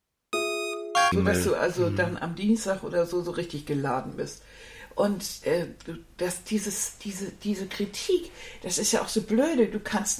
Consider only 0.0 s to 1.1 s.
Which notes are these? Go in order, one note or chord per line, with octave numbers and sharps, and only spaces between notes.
F4 G#4 E5 D#6
F5 G5 C#6 F6 G#6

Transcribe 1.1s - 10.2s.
So dass du also dann am Dienstag oder so so richtig geladen bist. Und äh, du- das, dieses, diese, diese Kritik, das ist ja auch so blöde, du kannst